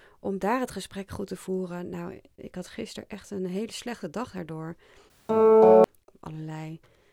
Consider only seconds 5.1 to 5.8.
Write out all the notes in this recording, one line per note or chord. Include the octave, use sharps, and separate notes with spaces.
A3
F#3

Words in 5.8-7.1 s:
Allerlei